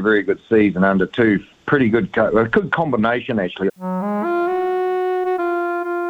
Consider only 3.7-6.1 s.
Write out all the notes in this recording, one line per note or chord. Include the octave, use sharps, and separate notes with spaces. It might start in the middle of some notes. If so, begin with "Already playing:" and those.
F#3
G#3
F4
F#4
F#4
F4
F4